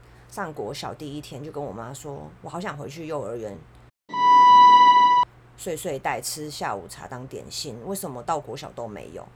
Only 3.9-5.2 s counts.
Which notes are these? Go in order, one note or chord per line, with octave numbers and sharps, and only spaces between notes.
B5